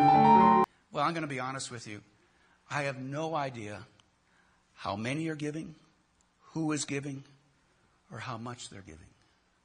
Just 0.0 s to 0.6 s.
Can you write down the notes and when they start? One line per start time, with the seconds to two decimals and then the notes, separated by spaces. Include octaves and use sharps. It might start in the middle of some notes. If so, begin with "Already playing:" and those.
Already playing: D3 G5
0.08 A5
0.14 A3
0.24 A#5
0.35 F#3
0.40 C6